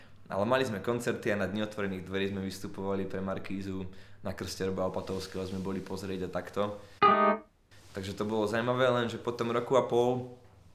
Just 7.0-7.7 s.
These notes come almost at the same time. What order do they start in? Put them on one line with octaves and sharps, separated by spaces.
G#4 G4 G#3 A3 D#4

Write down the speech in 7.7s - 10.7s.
Takže to bolo zaujímavé, lenže po tom roku a pol